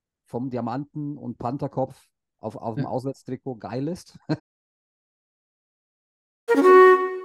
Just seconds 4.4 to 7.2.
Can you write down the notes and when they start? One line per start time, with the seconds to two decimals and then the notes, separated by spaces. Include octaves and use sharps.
6.49 A#4
6.56 C#4
6.63 F#4